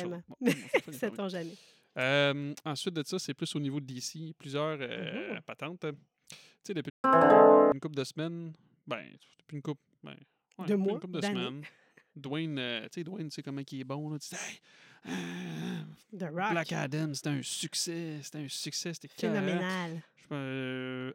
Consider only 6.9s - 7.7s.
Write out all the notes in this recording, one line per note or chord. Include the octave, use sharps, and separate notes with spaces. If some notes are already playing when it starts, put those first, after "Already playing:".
C4
E3
D3
G#3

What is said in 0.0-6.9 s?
vraiment. chose. Bon, Sait-on jamais. Euh, ensuite de ça, c'est plus au niveau de DC. Plusieurs euh, Mhm. patentes. Tu sais, depuis